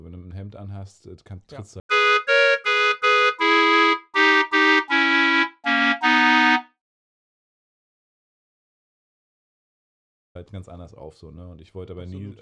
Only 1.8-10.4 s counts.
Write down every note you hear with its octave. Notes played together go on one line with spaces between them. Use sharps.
G#4 B4
A#4 C#5
G#4 B4
G#4 B4
E4 G#4
D#4 G4
D#4 G4
C#4 E4
A#3 C#4
B3 D#4